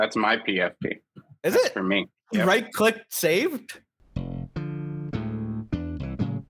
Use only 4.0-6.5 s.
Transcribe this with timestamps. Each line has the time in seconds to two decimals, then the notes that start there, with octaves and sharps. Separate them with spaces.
4.16 F1
4.56 D3 F3
5.13 D2 A2 G#3 A3
5.73 E2 D4
6.00 C2 E3
6.19 A2 C#3 F#3 G#3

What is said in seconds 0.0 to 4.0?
That's my PFP. Is That's it for me? Yep. Right click saved.